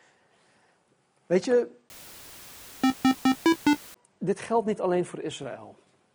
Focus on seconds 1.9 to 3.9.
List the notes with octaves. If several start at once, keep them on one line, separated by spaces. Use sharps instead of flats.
C4
C4
C4
E4
D4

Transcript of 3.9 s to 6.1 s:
dit geldt niet alleen voor Israël.